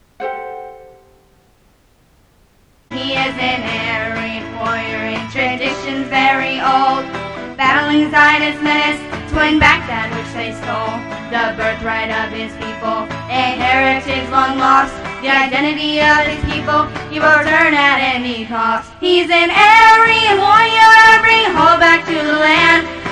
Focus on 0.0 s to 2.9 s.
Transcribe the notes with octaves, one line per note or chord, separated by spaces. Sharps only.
G4 A4 C5 F#5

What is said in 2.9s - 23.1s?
He is an Aryan warrior in traditions very old. Battling Zionist menace to win back that which they stole. The birthright of his people, a heritage long lost. The identity of his people, he will return at any cost. He's an Aryan warrior, bring hope back to the land.